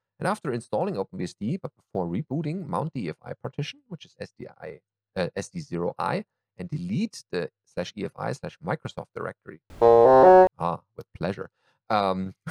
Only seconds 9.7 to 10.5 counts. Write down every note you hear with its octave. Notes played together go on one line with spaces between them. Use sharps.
A#2
C3
F#3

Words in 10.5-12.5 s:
Ah, with pleasure. Um,